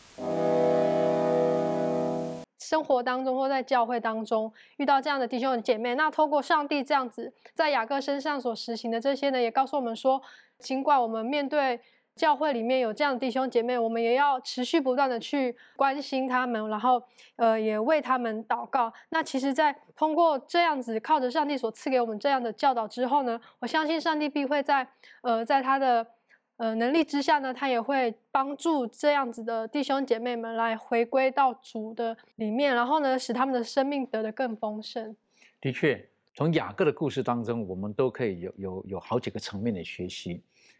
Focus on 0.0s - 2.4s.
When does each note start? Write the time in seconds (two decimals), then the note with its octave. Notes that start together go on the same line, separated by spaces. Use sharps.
0.19 G2 E3 B3 D#5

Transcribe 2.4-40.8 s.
生活当中或在教会当中遇到这样的弟兄姐妹，那透过上帝这样子在雅各身上所实行的这些呢，也告诉我们说，尽管我们面对。教会里面有这样的弟兄姐妹，我们也要持续不断的去关心他们，然后呃也为他们祷告。那其实，在通过这样子靠着上帝所赐给我们这样的教导之后呢，我相信上帝必会在呃在他的呃能力之下呢，他也会帮助这样子的弟兄姐妹们来回归到主的里面，然后呢使他们的生命得的更丰盛。的确，从雅各的故事当中，我们都可以有有有好几个层面的学习。